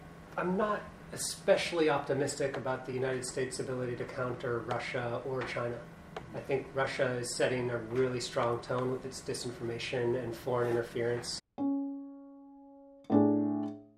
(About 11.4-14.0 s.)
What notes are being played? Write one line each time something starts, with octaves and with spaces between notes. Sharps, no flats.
C#4
A2 D4 G#4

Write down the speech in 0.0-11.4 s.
I'm not especially optimistic about the United States' ability to counter Russia or China. I think Russia is setting a really strong tone with its disinformation and foreign interference